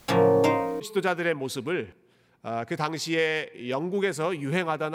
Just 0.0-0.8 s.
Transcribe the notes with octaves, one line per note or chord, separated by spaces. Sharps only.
A2 C#3 F3 F#3 A#3
D#4 A#4 C5 F5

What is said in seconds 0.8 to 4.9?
지도자들의 모습을 어, 그 당시에 영국에서 유행하던